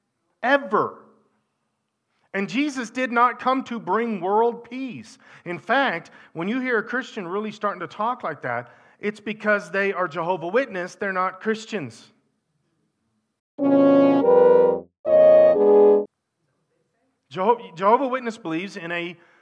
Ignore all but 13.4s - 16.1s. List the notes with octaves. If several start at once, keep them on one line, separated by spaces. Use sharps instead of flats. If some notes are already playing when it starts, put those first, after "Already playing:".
B2 D3 F3 C#4
F2 G3 A#4 B4
F2 A#2 C#5 D#5
G#3 B3 D4 G#4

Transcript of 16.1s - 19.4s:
Jehovah Witness believes in a,